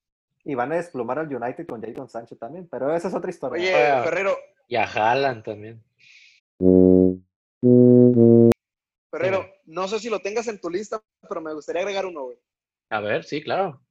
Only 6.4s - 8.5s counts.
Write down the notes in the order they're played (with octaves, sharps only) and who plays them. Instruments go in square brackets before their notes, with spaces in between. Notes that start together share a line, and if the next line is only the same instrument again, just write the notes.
[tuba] F#2
B2
A#2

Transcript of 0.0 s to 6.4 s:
Y van a desplumar al United con Jadon Sancho también, pero esa es otra historia. Oye, Ferrero. Y a Haaland también.